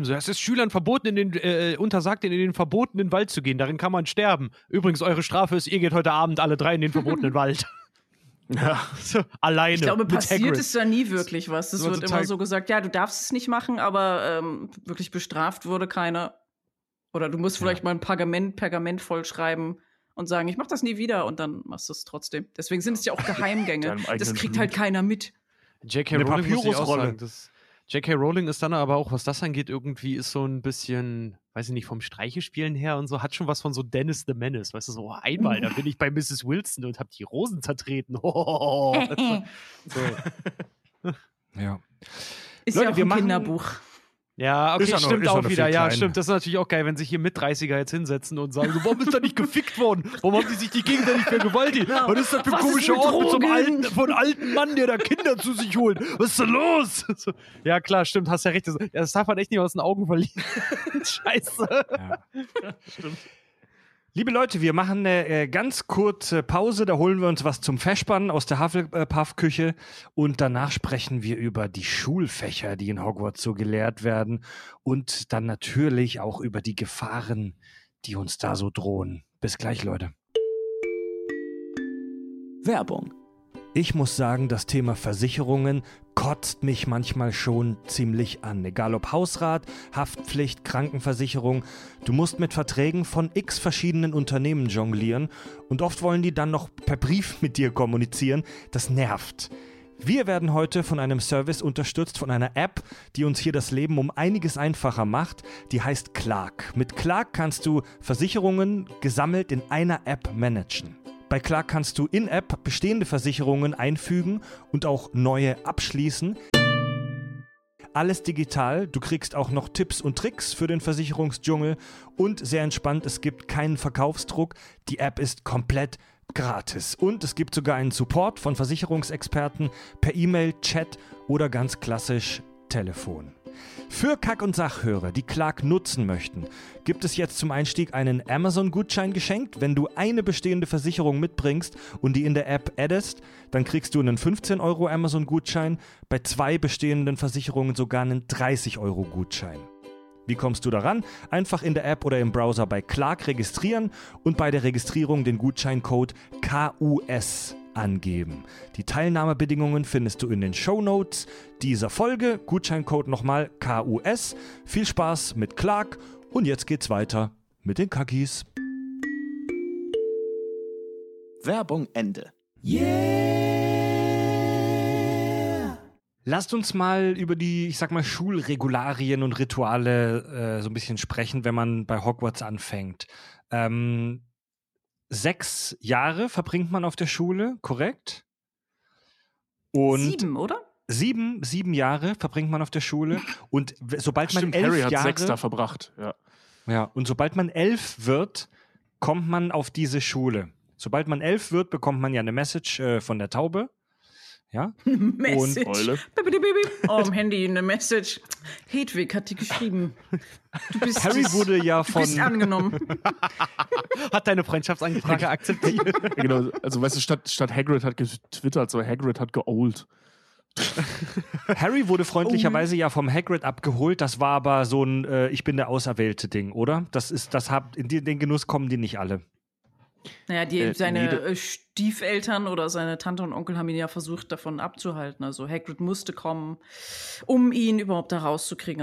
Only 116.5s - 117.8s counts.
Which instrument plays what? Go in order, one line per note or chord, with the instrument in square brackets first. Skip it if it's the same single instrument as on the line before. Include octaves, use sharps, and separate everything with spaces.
[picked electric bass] B2 D3 A#3 [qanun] D5